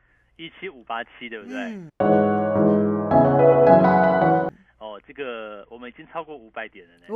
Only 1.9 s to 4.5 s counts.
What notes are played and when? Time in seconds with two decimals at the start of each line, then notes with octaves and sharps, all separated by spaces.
2.00 G#2 E3 C#5 F#5
2.55 G#2 E3
3.11 E2 C#3 E3 E5 G#5
3.24 C#5 F#5
3.39 B4 E5
3.52 B4 E5
3.67 F#2 E3 E5 G#5
3.84 F#5 B5
4.03 F#5 B5
4.21 E3 C#5 F#5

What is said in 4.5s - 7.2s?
哦，这个我们已经超过五百点了呢。